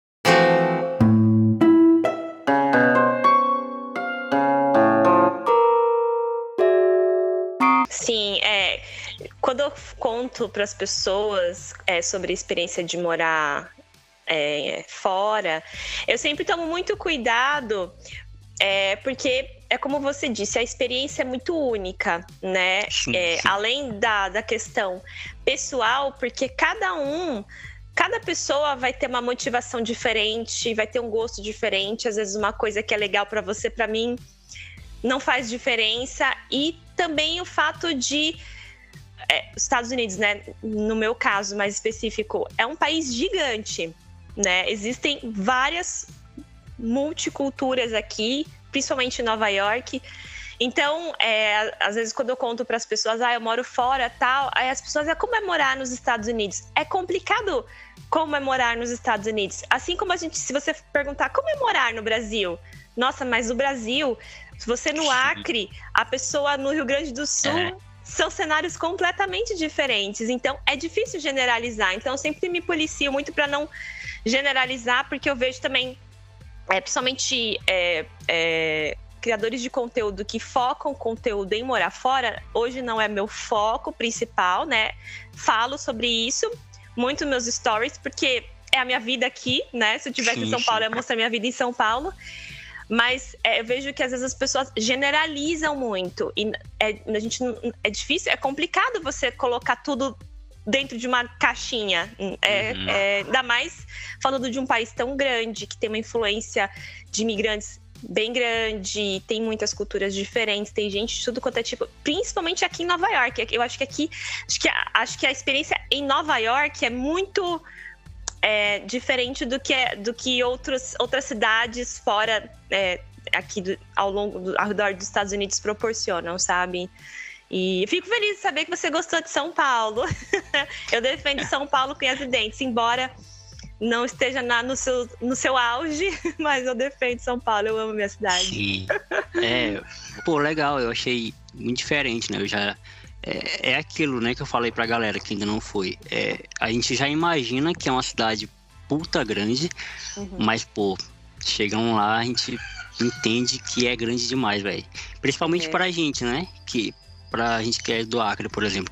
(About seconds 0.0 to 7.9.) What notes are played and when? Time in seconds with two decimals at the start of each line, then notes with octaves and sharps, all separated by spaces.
0.25 E3 F3 A3 C4 F#4
1.00 A2
1.61 E4
2.05 E5
2.47 C#3
2.73 B2
2.95 C5
3.24 C#6
3.96 F5
4.32 C#3
4.74 A2
5.05 F3
5.46 A#4 B4 A#5 D6
6.58 F#4 G#4 D5 E5
7.60 C4 A#5 C#6 D#6 C7 D7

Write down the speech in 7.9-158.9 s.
Sim, é. Quando eu conto para as pessoas é, sobre a experiência de morar é, fora, eu sempre tomo muito cuidado, é, porque é como você disse, a experiência é muito única, né? Sim, é, sim. Além da, da questão pessoal, porque cada um cada pessoa vai ter uma motivação diferente, vai ter um gosto diferente. Às vezes, uma coisa que é legal para você, para mim, não faz diferença. E também o fato de. É, Estados Unidos, né? No meu caso mais específico, é um país gigante, né? Existem várias multiculturas aqui, principalmente em Nova York. Então, é, às vezes, quando eu conto para as pessoas, ah, eu moro fora, tal, aí as pessoas, é como é morar nos Estados Unidos? É complicado como é morar nos Estados Unidos. Assim como a gente, se você perguntar como é morar no Brasil, nossa, mas no Brasil, se você no Acre, a pessoa no Rio Grande do Sul. É. São cenários completamente diferentes, então é difícil generalizar. Então, eu sempre me policio muito para não generalizar, porque eu vejo também, é, principalmente é, é, criadores de conteúdo que focam conteúdo em morar fora, hoje não é meu foco principal, né? Falo sobre isso muito meus stories, porque é a minha vida aqui, né? Se eu estivesse em São Paulo, eu ia mostrar minha vida em São Paulo. Mas é, eu vejo que às vezes as pessoas generalizam muito. E é, a gente, é difícil, é complicado você colocar tudo dentro de uma caixinha. É, uhum. é, ainda mais falando de um país tão grande, que tem uma influência de imigrantes bem grande, tem muitas culturas diferentes, tem gente de tudo quanto é tipo, principalmente aqui em Nova York. Eu acho que aqui, acho que a, acho que a experiência em Nova York é muito é, diferente do que, é, do que outros, outras cidades fora é, aqui do, ao longo do, ao redor dos Estados Unidos proporcionam, sabe? E fico feliz de saber que você gostou de São Paulo. eu defendo São Paulo com as dentes, embora não esteja na, no, seu, no seu auge, mas eu defendo São Paulo, eu amo minha cidade. Sim. É, pô, legal, eu achei muito diferente, né? Eu já. É, é aquilo, né, que eu falei pra galera que ainda não foi. É, a gente já imagina que é uma cidade puta grande, uhum. mas, pô, chegam lá, a gente entende que é grande demais, velho. Principalmente é. pra gente, né? Que pra gente que é do Acre, por exemplo,